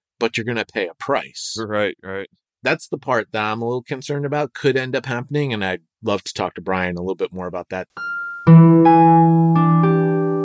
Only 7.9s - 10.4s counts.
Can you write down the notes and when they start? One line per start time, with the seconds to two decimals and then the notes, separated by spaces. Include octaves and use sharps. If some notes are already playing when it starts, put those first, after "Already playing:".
7.97 F6
8.47 E3
8.85 G#5
9.55 D4
9.83 G4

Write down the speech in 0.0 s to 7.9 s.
but you're going to pay a price. Right, right. That's the part that I'm a little concerned about could end up happening. And I'd love to talk to Bryan a little bit more about that.